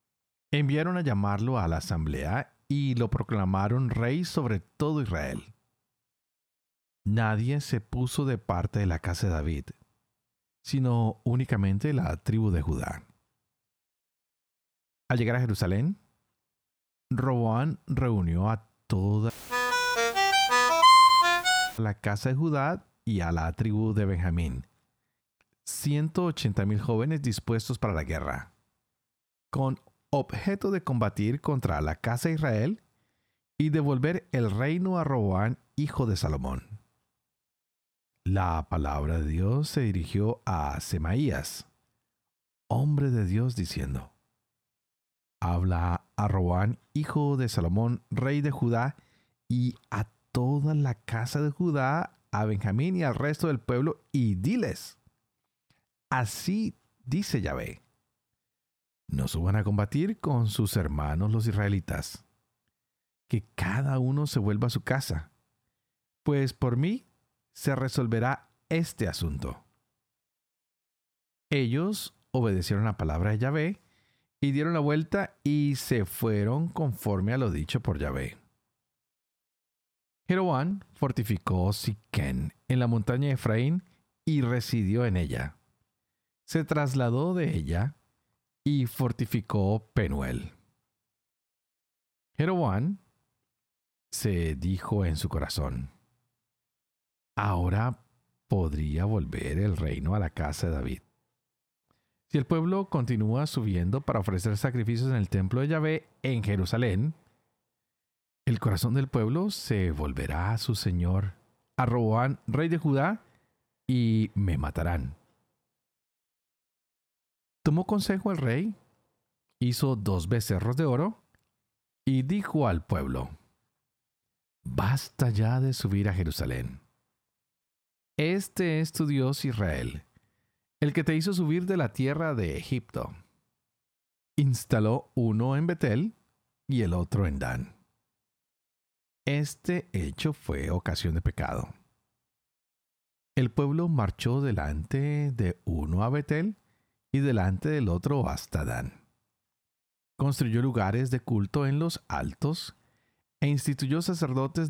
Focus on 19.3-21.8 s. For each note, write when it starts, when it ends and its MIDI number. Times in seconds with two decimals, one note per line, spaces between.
19.51 19.69 59
19.71 19.94 71
19.96 20.08 58
20.15 20.31 67
20.32 20.45 79
20.51 20.68 59
20.69 20.79 64
20.82 21.07 84
21.09 21.20 84
21.23 21.36 65
21.45 21.64 78